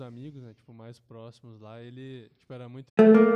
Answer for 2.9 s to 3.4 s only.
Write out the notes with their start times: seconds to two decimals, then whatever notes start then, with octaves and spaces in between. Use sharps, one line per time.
2.99 A3
3.14 A#3